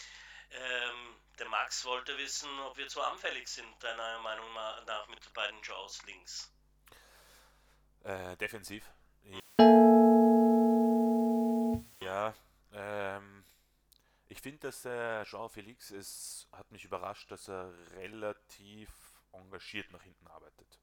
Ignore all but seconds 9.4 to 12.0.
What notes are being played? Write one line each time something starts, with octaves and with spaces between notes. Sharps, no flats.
A#3 A4 E5 G#5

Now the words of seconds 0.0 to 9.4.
Ähm, der Max wollte wissen, ob wir zu anfällig sind, deiner Meinung nach, mit beiden Jaws links. Äh, defensiv, mhm.